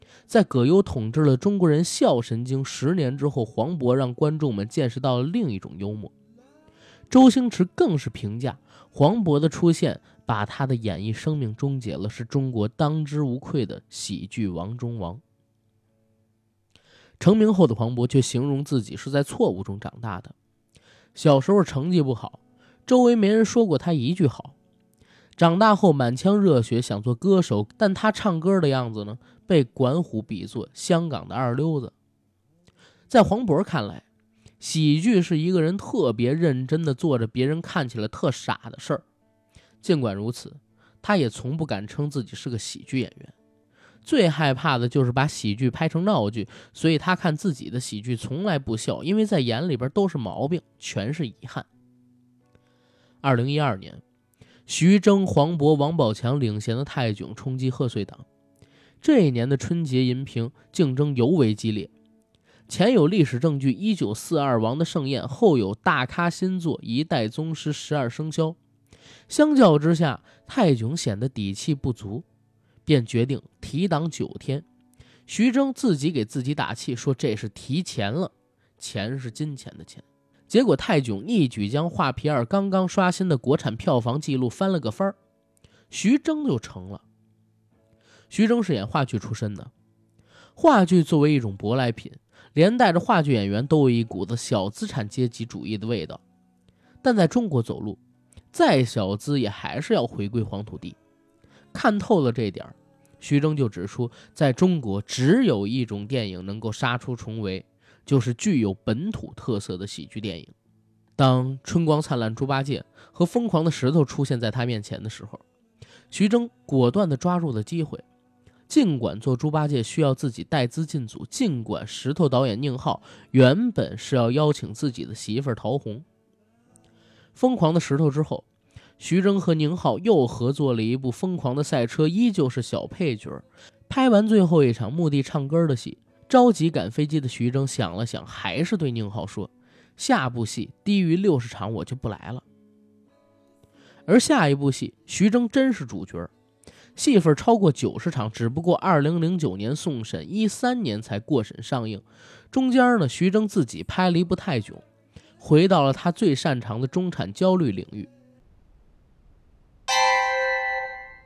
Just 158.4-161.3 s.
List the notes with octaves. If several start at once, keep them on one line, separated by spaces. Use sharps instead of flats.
C5 G5 A5 B5 B6 C7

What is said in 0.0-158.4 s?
在葛优统治了中国人笑神经十年之后，黄渤让观众们见识到了另一种幽默。周星驰更是评价黄渤的出现，把他的演艺生命终结了，是中国当之无愧的喜剧王中王。成名后的黄渤却形容自己是在错误中长大的，小时候成绩不好。周围没人说过他一句好。长大后满腔热血想做歌手，但他唱歌的样子呢，被管虎比作香港的二流子。在黄渤看来，喜剧是一个人特别认真的做着别人看起来特傻的事儿。尽管如此，他也从不敢称自己是个喜剧演员，最害怕的就是把喜剧拍成闹剧。所以他看自己的喜剧从来不笑，因为在眼里边都是毛病，全是遗憾。二零一二年，徐峥、黄渤、王宝强领衔的泰囧冲击贺岁档。这一年的春节银屏竞争尤为激烈，前有历史证据《一九四二王的盛宴》，后有大咖新作《一代宗师》《十二生肖》。相较之下，泰囧显得底气不足，便决定提档九天。徐峥自己给自己打气说：“这是提前了，钱是金钱的钱。”结果泰囧一举将《画皮二》刚刚刷新的国产票房纪录翻了个番儿，徐峥就成了。徐峥是演话剧出身的，话剧作为一种舶来品，连带着话剧演员都有一股子小资产阶级主义的味道。但在中国走路，再小资也还是要回归黄土地。看透了这点，徐峥就指出，在中国只有一种电影能够杀出重围。就是具有本土特色的喜剧电影。当《春光灿烂猪八戒》和《疯狂的石头》出现在他面前的时候，徐峥果断地抓住了机会。尽管做猪八戒需要自己带资进组，尽管石头导演宁浩原本是要邀请自己的媳妇儿陶虹，《疯狂的石头》之后，徐峥和宁浩又合作了一部《疯狂的赛车》，依旧是小配角。拍完最后一场墓地唱歌的戏。着急赶飞机的徐峥想了想，还是对宁浩说：“下部戏低于六十场我就不来了。”而下一部戏，徐峥真是主角，戏份超过九十场，只不过二零零九年送审，一三年才过审上映。中间呢，徐峥自己拍了一部泰囧，回到了他最擅长的中产焦虑领域。